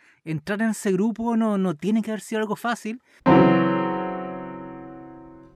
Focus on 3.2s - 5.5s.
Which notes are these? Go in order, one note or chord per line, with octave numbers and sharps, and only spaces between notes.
C#3 E3 F#3 C4